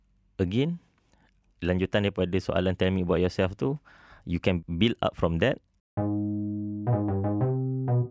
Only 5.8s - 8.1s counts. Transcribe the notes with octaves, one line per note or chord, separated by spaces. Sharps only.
G#2
B2
G#2
G2
G#2
C3
B2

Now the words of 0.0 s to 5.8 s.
again lanjutan daripada soalan tell me about yourself tu, you can build up from that